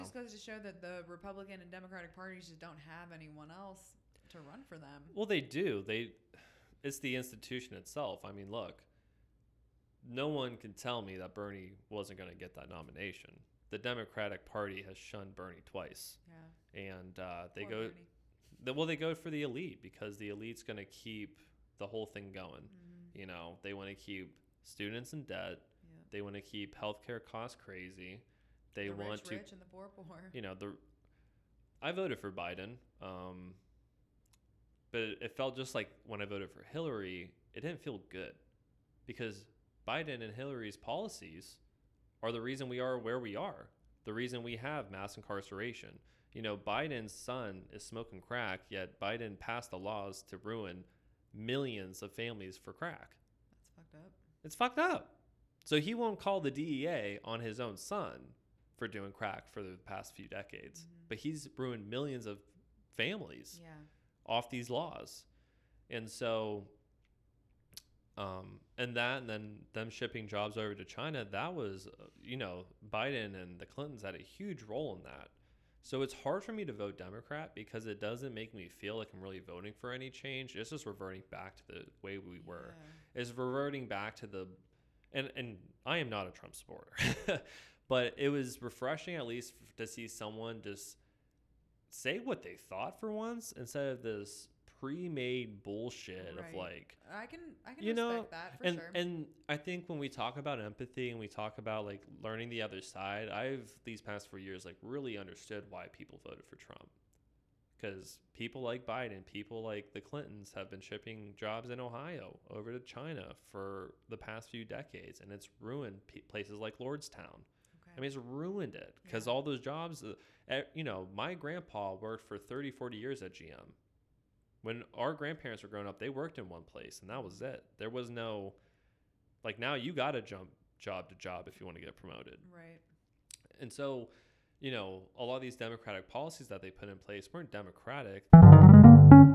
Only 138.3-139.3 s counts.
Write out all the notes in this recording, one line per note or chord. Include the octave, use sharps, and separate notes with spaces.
E3
G2 D3 F3
D#3
F#3
G3
G#3
G2 D3 A#3
C#4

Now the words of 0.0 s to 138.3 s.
just goes to show that the Republican and Democratic parties just don't have anyone else to run for them. Well, they do. They, it's the institution itself. I mean, look, no one can tell me that Bernie wasn't going to get that nomination. The Democratic Party has shunned Bernie twice, Yeah. and uh, they Poor go. Bernie. The, well, they go for the elite because the elite's going to keep the whole thing going. Mhm. You know, they want to keep students in debt. Yeah. They want to keep healthcare costs crazy. They the want rich, to, rich and the poor, poor. you know, the. I voted for Biden, um, but it, it felt just like when I voted for Hillary, it didn't feel good, because Biden and Hillary's policies are the reason we are where we are. The reason we have mass incarceration. You know, Biden's son is smoking crack, yet Biden passed the laws to ruin millions of families for crack. That's fucked up. It's fucked up. So he won't call the DEA on his own son for doing crack for the past few decades, Mhm. but he's ruined millions of families Yeah. off these laws. And so um and that and then them shipping jobs over to China, that was uh, you know, Biden and the Clintons had a huge role in that. So it's hard for me to vote Democrat because it doesn't make me feel like I'm really voting for any change. It's just reverting back to the way we were Yeah. is reverting back to the and and I am not a Trump supporter, but it was refreshing at least to see someone just say what they thought for once instead of this pre-made bullshit of like I can I can you respect know that for and sure. and I think when we talk about empathy and we talk about like learning the other side, I've these past four years like really understood why people voted for Trump. Because people like Biden, people like the Clintons have been shipping jobs in Ohio over to China for the past few decades, and it's ruined p- places like Lordstown. I mean, it's ruined it because Yeah. all those jobs, uh, eh, you know, my grandpa worked for 30, 40 years at GM. When our grandparents were growing up, they worked in one place and that was it. There was no, like, now you got to jump job to job if you want to get promoted. right. And so, you know, a lot of these democratic policies that they put in place weren't democratic,